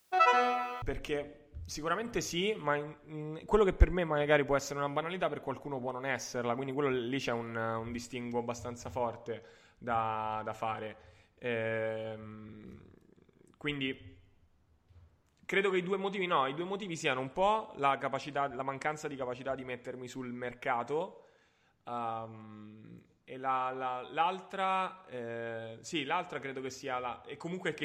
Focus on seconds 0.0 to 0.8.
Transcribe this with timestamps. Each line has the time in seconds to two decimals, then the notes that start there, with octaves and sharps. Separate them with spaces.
0.12 F#4
0.19 E5
0.26 B4
0.33 B3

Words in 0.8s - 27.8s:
perché sicuramente sì, ma in, in, quello che per me magari può essere una banalità, per qualcuno può non esserla, quindi quello lì c'è un, un distinguo abbastanza forte da, da fare. Ehm, quindi credo che i due motivi, no, i due motivi siano un po' la, capacità, la mancanza di capacità di mettermi sul mercato. Um, e la, la, l'altra, eh, sì, l'altra credo che sia la, e comunque che